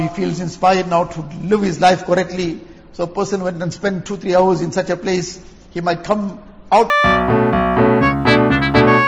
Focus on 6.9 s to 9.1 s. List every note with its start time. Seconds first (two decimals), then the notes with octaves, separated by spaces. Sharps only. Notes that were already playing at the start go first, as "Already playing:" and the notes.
Already playing: D5
7.04 B1
7.28 B2 A3 C#4
7.53 B1
7.77 B2 A3 C#4
8.01 C#2 C#5
8.25 B2 A3 D4 E4
8.50 C#2 D4
8.61 E4
8.74 B2 A3 D4 E4
8.86 C#5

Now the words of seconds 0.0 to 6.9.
he feels inspired now to live his life correctly. So a person went and spent two, three hours in such a place, he might come out